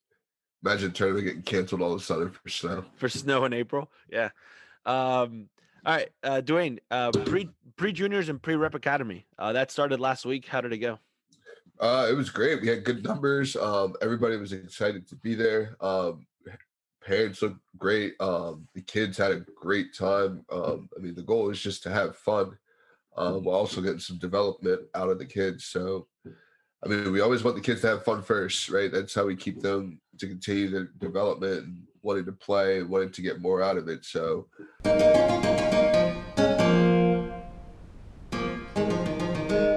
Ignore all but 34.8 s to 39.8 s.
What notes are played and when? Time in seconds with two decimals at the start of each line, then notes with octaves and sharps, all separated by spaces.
34.84 A#3 D#4
34.99 A#3 D#4
35.14 C#4 F4
35.28 C#4 F4
35.43 A#3 D#4
35.58 C#4 F4
35.72 A#3 D#4
35.94 F3
36.37 G#3 C#4
36.59 F3 A#3
38.32 F3 A#3
38.76 D#3 G#3
38.90 F3
39.06 D#3
39.20 F3
39.35 D#3
39.49 D#3 G#3